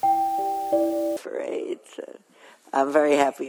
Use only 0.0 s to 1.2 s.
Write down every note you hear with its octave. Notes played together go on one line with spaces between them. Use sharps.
E4 G5
G4 D5
E4 D5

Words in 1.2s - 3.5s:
for AIDS. I'm very happy